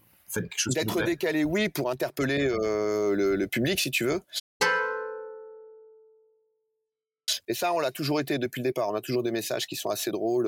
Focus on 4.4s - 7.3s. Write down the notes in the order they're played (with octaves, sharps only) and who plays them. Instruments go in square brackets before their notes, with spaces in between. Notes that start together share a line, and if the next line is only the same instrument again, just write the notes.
[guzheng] A4 B4 C5 C6